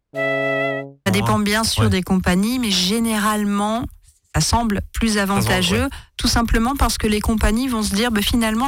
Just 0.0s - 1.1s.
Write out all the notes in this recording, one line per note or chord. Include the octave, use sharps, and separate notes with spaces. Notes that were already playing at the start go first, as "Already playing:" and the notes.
C#3 E5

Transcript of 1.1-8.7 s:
Ça dépend hein. bien sûr des compagnies, mais généralement, ça semble plus avantageux, tout simplement parce que les compagnies vont se dire bah, finalement